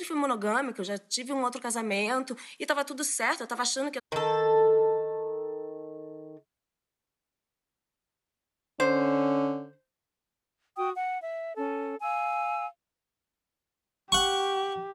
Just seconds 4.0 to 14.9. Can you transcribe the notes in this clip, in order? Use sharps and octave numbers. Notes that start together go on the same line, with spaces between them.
D#3 A4
D3 C#4 C5
F#4 G5 D#6
F#5
E5
C#4 A4
F5 G#5 E6
G4 F#5 C#6